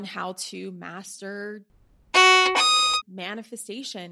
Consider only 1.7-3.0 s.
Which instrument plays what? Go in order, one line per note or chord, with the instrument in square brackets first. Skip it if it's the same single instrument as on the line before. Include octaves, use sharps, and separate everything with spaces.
[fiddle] F#4
D#6